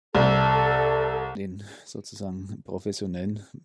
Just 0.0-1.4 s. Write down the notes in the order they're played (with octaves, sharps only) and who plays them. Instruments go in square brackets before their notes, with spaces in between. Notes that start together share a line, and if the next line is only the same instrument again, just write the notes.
[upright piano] C2 [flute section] A4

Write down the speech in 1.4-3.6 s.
den sozusagen professionellen